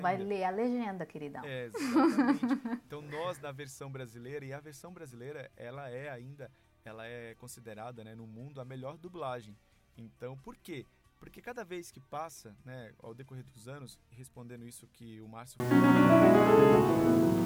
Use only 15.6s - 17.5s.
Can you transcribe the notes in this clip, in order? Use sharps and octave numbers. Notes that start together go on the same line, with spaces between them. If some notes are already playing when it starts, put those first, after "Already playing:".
Already playing: B2
F#3 C#4
C#4
F#3
D4
B2
E4
G#3 F#4
G#4
G#3
A4
C#3 G#4
A2 F#4
E3 B3
A2 B3
F#3